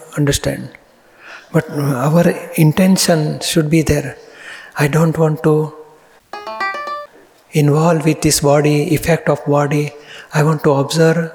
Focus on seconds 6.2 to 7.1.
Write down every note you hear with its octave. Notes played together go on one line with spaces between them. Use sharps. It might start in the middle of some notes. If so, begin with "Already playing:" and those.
G#4
A3
G4
D5
D5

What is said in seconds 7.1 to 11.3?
involve with this body, effect of body. I want to observe,